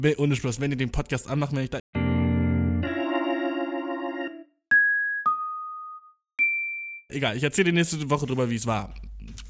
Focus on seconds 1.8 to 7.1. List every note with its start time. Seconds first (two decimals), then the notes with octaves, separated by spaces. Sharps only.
1.95 F2 C3 A#3 D4
2.83 C#4 D4 E4 F4 A#5
4.71 G#6
5.26 D#6
6.39 D7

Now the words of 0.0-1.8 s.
ohne Spaß, wenn ihr den Podcast anmacht, wenn ich da.